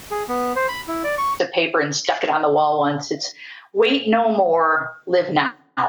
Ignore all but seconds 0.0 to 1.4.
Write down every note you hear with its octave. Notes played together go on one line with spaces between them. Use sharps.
G#4
B3
C5
B5
E4
D5
C#6